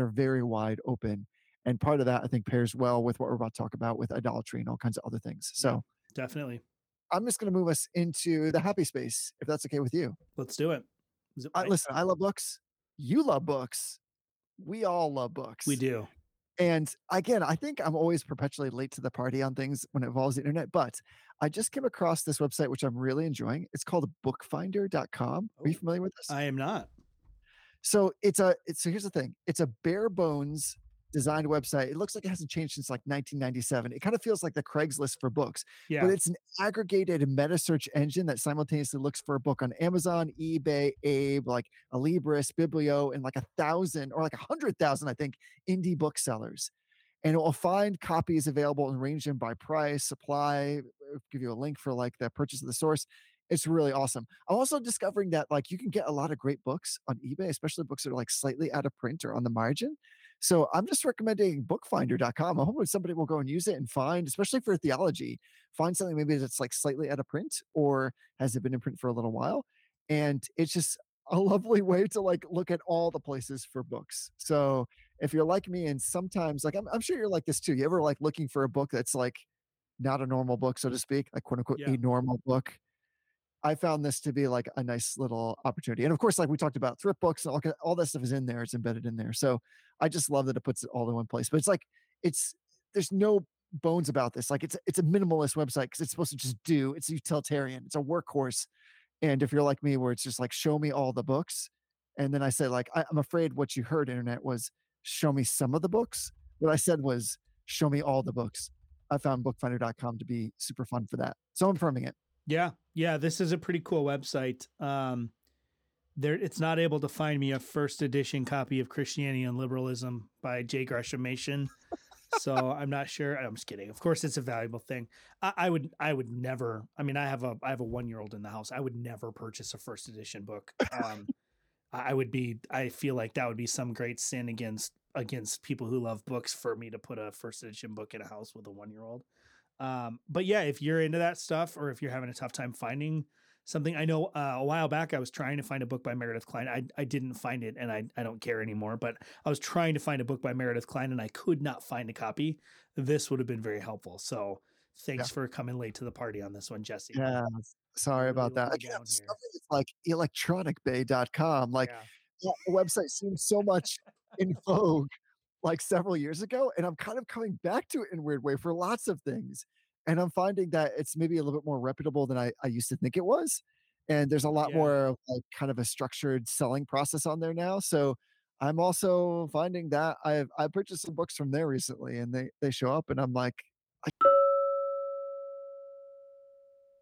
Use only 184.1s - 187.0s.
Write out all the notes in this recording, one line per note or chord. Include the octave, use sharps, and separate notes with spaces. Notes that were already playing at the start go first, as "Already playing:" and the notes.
C#5 E6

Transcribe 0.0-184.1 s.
are very wide open. And part of that, I think, pairs well with what we're about to talk about with idolatry and all kinds of other things. So Definitely. I'm just going to move us into the happy space, if that's okay with you. Let's do it. It I, listen, I love books. You love books. We all love books. we do. And again, I think I'm always perpetually late to the party on things when it involves the internet, but I just came across this website, which I'm really enjoying. It's called bookfinder.com. Are you Oh. familiar with this? I am not. So it's a it's so here's the thing. It's a bare bones designed website. It looks like it hasn't changed since like 1997. It kind of feels like the Craigslist for books, Yeah. but it's an aggregated meta search engine that simultaneously looks for a book on Amazon, eBay, Abe, like Alibris, Biblio, and like a thousand or like a hundred thousand, I think, indie booksellers. And it will find copies available and range them by price, supply, uh, give you a link for like the purchase of the source. It's really awesome. I'm also discovering that like you can get a lot of great books on eBay, especially books that are like slightly out of print or on the margin. So I'm just recommending bookfinder.com. I'm hoping somebody will go and use it and find, especially for theology, find something maybe that's like slightly out of print or has it been in print for a little while. And it's just a lovely way to like look at all the places for books. So if you're like me and sometimes like I'm, I'm sure you're like this too. You ever like looking for a book that's like not a normal book, so to speak, like quote unquote Yeah. a normal book. I found this to be like a nice little opportunity. And of course, like we talked about thrift books and all, all that stuff is in there. It's embedded in there. So I just love that it puts it all in one place. But it's like, it's, there's no bones about this. Like it's, it's a minimalist website because it's supposed to just do, it's utilitarian, it's a workhorse. And if you're like me, where it's just like, show me all the books. And then I say, like, I, I'm afraid what you heard, internet, was show me some of the books. What I said was, show me all the books. I found bookfinder.com to be super fun for that. So I'm affirming it. Yeah, yeah, this is a pretty cool website. Um, there, it's not able to find me a first edition copy of Christianity and Liberalism by J. Gresham Machen. so I'm not sure. I'm just kidding. Of course, it's a valuable thing. I, I would, I would never. I mean, I have a, I have a one year old in the house. I would never purchase a first edition book. Um, I I would be. I feel like that would be some great sin against against people who love books for me to put a first edition book in a house with a one year old. Um, but yeah, if you're into that stuff or if you're having a tough time finding something, I know uh, a while back I was trying to find a book by Meredith Kline. I, I didn't find it and I, I don't care anymore, but I was trying to find a book by Meredith Kline and I could not find a copy. This would have been very helpful. So thanks Yeah. for coming late to the party on this one, Jesse. Yeah. Sorry Really about that. Again, down I'm here. discovering it's like electronicbay.com. Like Yeah. yeah, the website seems so much in vogue like several years ago. And I'm kind of coming back to it in a weird way for lots of things. And I'm finding that it's maybe a little bit more reputable than I, I used to think it was. And there's a lot Yeah. more like kind of a structured selling process on there now. So I'm also finding that I've I purchased some books from there recently and they they show up and I'm like, I